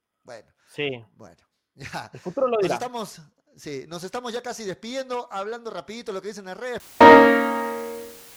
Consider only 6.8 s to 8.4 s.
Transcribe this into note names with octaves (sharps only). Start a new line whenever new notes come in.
A#3 C#4 D#4 A#4